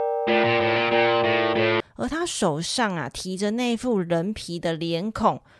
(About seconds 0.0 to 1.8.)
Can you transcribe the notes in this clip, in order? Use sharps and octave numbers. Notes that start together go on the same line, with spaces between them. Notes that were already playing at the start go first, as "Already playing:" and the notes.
Already playing: A#4 D5 G5
A2 F4 A#4 D5 G5
A#2
A2
A#2
A#2 F4 A#4 D5 G5
A2
A2 F4 A4 C#5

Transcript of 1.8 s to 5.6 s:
而他手上啊提着那副人皮的脸孔，